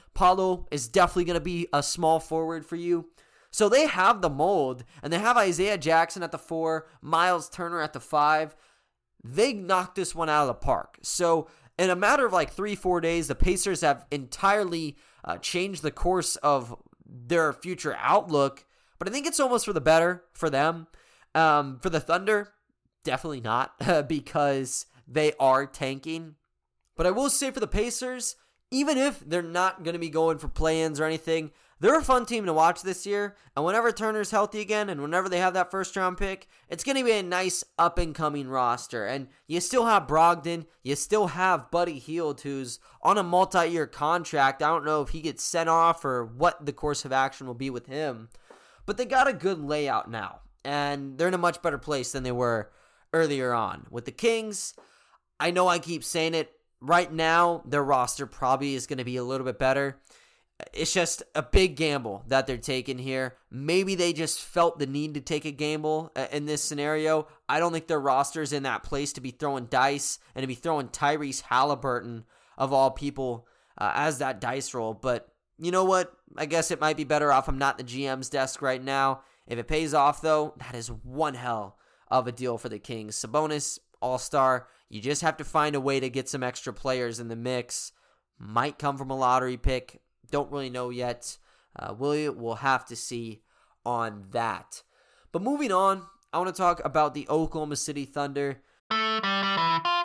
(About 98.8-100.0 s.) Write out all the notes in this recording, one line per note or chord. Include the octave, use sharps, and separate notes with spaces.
A3
G3
G3
E3
F4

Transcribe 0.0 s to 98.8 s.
Paolo is definitely going to be a small forward for you. So they have the mold and they have Isaiah Jackson at the four, Miles Turner at the five. They knocked this one out of the park. So in a matter of like three, four days, the Pacers have entirely uh, changed the course of their future outlook, but I think it's almost for the better for them. Um, for the Thunder, definitely not because they are tanking. But I will say for the Pacers, even if they're not going to be going for play-ins or anything, they're a fun team to watch this year. And whenever Turner's healthy again, and whenever they have that first round pick, it's going to be a nice up and coming roster. And you still have Brogdon, you still have Buddy Hield, who's on a multi-year contract. I don't know if he gets sent off or what the course of action will be with him, but they got a good layout now, and they're in a much better place than they were earlier on with the Kings. I know I keep saying it right now, their roster probably is going to be a little bit better. It's just a big gamble that they're taking here. Maybe they just felt the need to take a gamble uh, in this scenario. I don't think their roster is in that place to be throwing dice and to be throwing Tyrese Halliburton, of all people, uh, as that dice roll. But you know what? I guess it might be better off I'm not the GM's desk right now. If it pays off, though, that is one hell of a deal for the Kings. Sabonis, all star. You just have to find a way to get some extra players in the mix. Might come from a lottery pick. Don't really know yet. Uh, will We'll have to see on that. But moving on, I want to talk about the Oklahoma City Thunder,